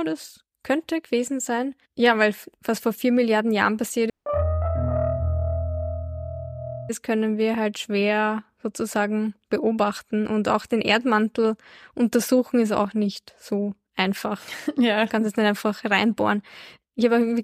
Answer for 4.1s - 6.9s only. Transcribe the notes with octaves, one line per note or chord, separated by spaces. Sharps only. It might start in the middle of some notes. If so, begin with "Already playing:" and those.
D5
E2 D#5
E5
B2
D#5
E2